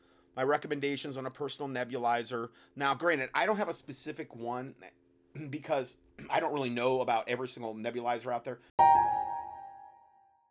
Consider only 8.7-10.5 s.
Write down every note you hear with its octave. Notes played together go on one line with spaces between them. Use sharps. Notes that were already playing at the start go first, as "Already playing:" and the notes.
G5 A#5
G#5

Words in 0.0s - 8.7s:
my recommendations on a personal nebulizer. Now, granted, I don't have a specific one because I don't really know about every single nebulizer out there.